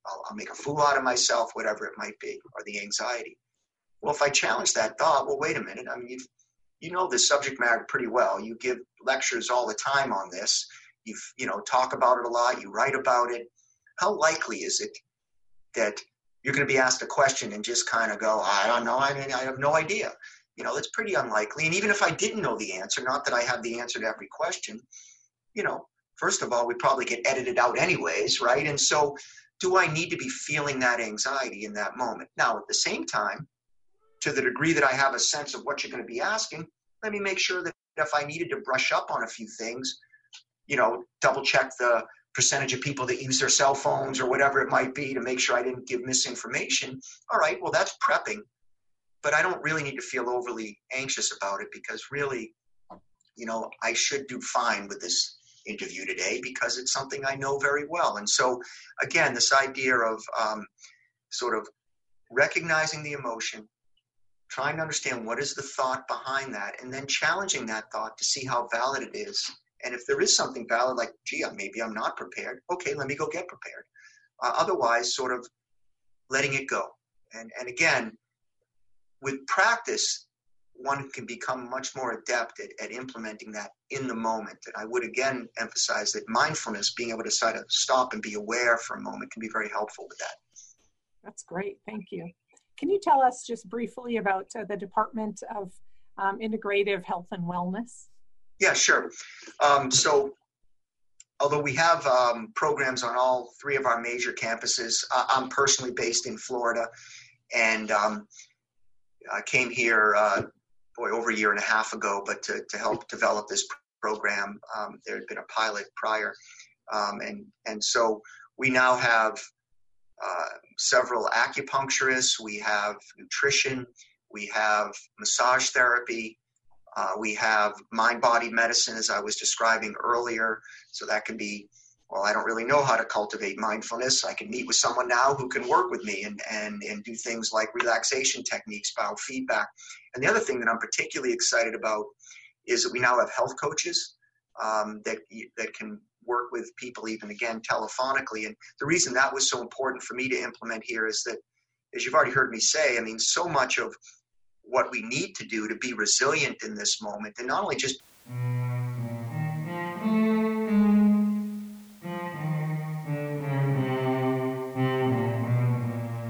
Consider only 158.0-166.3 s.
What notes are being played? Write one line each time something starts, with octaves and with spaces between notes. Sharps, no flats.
B2
A#2
D#3
F3
A3
G#3
F3
D#3
D3
C#3
C3
C3
A#2
B2
A#2